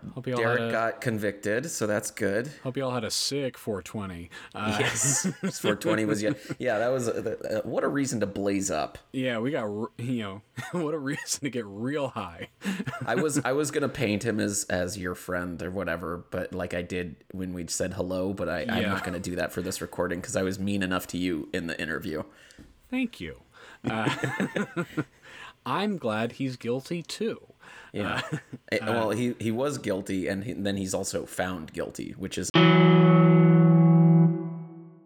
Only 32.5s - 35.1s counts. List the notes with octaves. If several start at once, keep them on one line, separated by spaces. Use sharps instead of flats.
E3 F#3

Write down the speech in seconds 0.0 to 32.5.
Hope you all Derek a- got convicted, so that's good. hope you all had a sick 420. Uh, Yes. 420 was yeah. Yeah, that was uh, uh, what a reason to blaze up. Yeah, we got you know what a reason to get real high. I was I was gonna paint him as as your friend or whatever, but like I did when we said hello. But I, I'm not gonna do that for this recording because I was mean enough to you in the interview. Thank you. Uh, I'm glad he's guilty too. Yeah. Eh, well, he he was guilty, and he, then he's also found guilty, which is